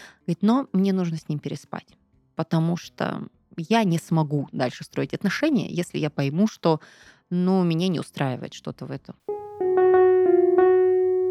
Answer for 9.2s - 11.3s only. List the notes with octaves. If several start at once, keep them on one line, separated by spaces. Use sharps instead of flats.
G#4
F#4
F#4
F#4
F4
F#4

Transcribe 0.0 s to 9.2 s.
Говорит, но мне нужно с ним переспать, потому что я не смогу дальше строить отношения, если я пойму, что ну, меня не устраивает что-то в этом.